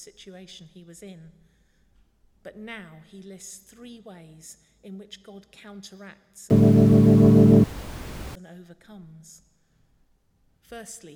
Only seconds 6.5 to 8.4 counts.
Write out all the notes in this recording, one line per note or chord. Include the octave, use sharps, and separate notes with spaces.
A2 D3 G3 A3